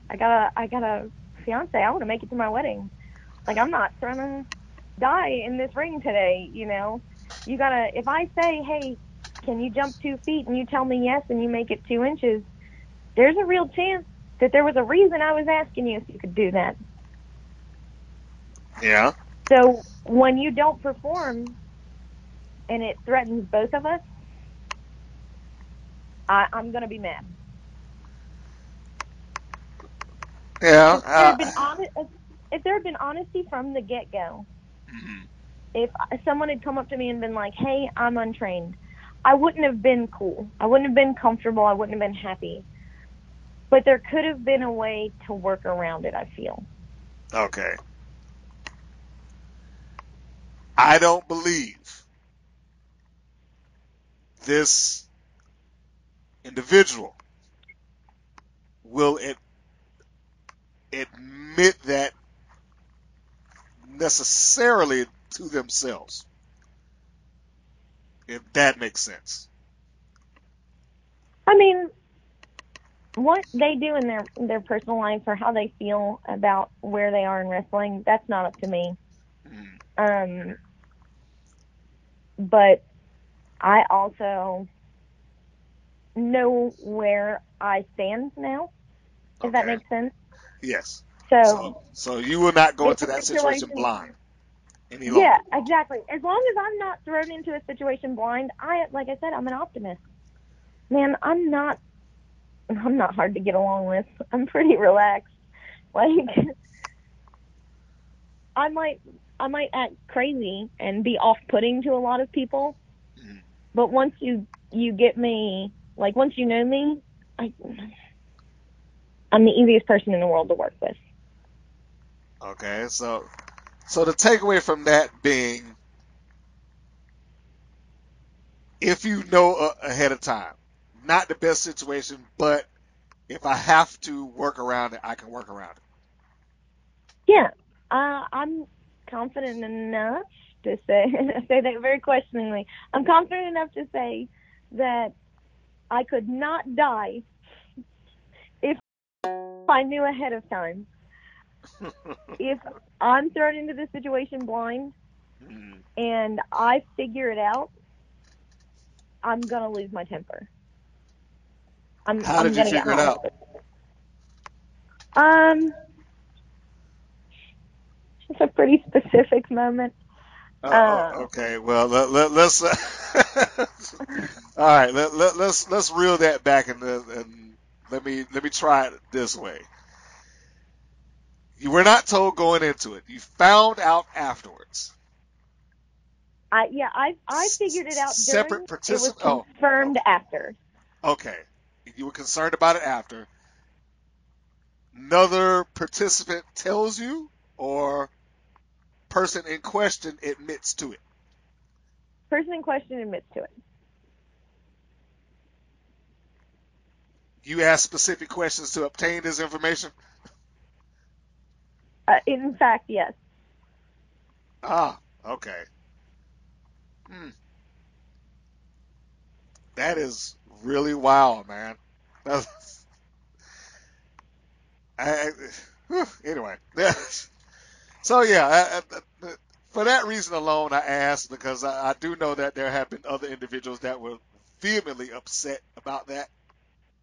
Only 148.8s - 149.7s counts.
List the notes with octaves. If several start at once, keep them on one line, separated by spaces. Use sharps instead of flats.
F#3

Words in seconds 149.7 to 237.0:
I knew ahead of time. if I'm thrown into this situation blind Mhm. and I figure it out, I'm gonna lose my temper. I'm, How I'm did you figure it out? Um, it's a pretty specific moment. Uh, Uh. oh, okay, well let, let, let's uh, all right. Let, let, let's let's reel that back and, uh, and let me let me try it this way. You were not told going into it. You found out afterwards. I yeah, I I figured it out during. Separate it was particip- oh, confirmed after. Okay. You were concerned about it after. Another participant tells you, or person in question admits to it. Person in question admits to it. You ask specific questions to obtain this information. Uh, in fact, yes. Ah, okay. Hmm. That is really wild, man. I, I- anyway, so yeah, I, I, for that reason alone, I asked because I, I do know that there have been other individuals that were vehemently upset about that,